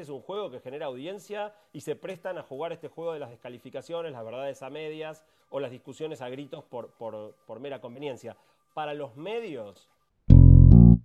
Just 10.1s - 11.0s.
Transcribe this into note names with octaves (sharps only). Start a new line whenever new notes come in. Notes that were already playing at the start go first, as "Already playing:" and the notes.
F1
A#1